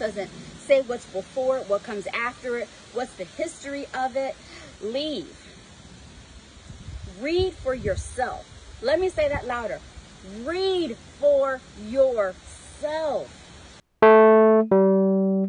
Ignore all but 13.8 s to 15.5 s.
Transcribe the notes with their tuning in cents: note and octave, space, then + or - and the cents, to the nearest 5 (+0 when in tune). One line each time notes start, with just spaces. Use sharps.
A3 -5
G3 -30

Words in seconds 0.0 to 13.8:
doesn't say what's before it, what comes after it, what's the history of it, leave. Read for yourself. Let me say that louder. Read for yourself.